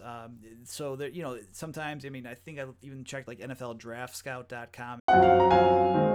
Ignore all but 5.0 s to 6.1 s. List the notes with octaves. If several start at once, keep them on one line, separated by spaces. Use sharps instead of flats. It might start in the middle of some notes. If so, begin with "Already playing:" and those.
F#2 F3 C4 F#5
F5
A#5
F#2 F3 C4 F5 G#5
D#3 G#3 C4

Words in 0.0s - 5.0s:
Um, so that you know, sometimes I mean, I think I even checked like NFLDraftScout.com,